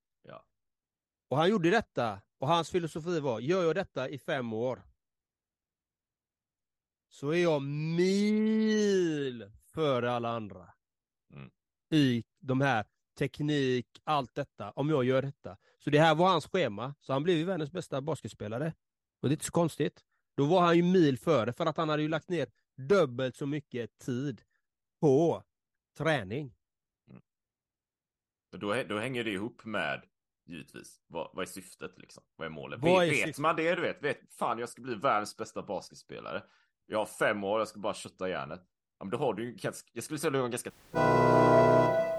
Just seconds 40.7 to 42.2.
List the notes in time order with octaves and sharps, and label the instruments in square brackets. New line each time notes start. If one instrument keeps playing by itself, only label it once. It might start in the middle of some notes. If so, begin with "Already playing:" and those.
[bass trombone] B1 [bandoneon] D#3 F3 B4 [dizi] E5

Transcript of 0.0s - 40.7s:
Ja. Och han gjorde detta Och hans filosofi var, gör jag detta i fem år så är jag mil före alla andra. Mm. I de här teknik, allt detta, om jag gör detta. Så det här var hans schema, så han blev ju världens bästa basketspelare. Och det är inte så konstigt. Då var han ju mil före för att han hade ju lagt ner dubbelt så mycket tid på träning. Då, då hänger det ihop med givetvis. Vad, vad är syftet liksom? Vad är målet? Vad är vet syftet? man det du vet? vet? Fan, jag ska bli världens bästa basketspelare. Jag har fem år, jag ska bara kötta järnet. Ja, men då har du ju ganska, jag skulle säga att du har en ganska